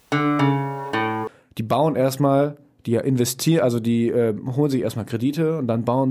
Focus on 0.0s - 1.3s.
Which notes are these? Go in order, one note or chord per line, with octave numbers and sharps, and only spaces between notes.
D3
C#3
A2